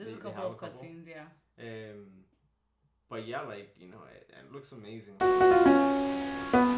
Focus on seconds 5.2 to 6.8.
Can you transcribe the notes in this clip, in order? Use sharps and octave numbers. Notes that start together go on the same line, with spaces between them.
F#4
F#4
F4
C#4
B3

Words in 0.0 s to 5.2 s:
There's they- a couple of cutscenes. Yeah. Um, but yeah, like you know, it, it looks amazing.